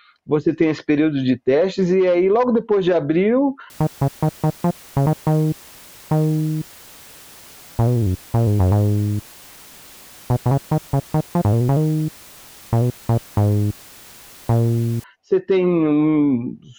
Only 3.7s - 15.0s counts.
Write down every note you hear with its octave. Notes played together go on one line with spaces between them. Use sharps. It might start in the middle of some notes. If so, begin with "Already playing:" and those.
D#3
C#3
D#3
D#3
F3
C#3
D#3
D#3
D#3
A#2
B2
A#2
G#2
F#2
A#2
G#2
F#2
G#2
B2
B2
C#3
D#3
C#3
D#3
F3
G#2
A#2
B2
C#3
D#3
A#2
B2
A#2
G#2
A#2